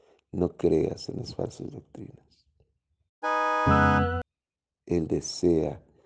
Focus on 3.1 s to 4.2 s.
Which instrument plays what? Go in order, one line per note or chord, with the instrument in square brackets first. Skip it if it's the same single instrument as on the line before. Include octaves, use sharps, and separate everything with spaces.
[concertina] D#4 B4 G#5
[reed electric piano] F2 E6 [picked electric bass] C#3 G#3 [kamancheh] B3 F#6